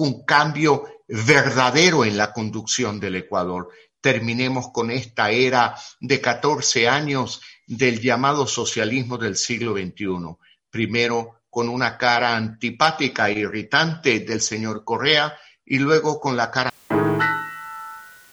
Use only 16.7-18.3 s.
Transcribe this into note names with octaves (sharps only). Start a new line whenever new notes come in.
A2 D#3 G#3
A5 E6 F#6 A#6 B6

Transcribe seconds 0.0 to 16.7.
un cambio verdadero en la conducción del Ecuador. Terminemos con esta era de 14 años del llamado socialismo del siglo XXI. Primero con una cara antipática e irritante del señor Correa y luego con la cara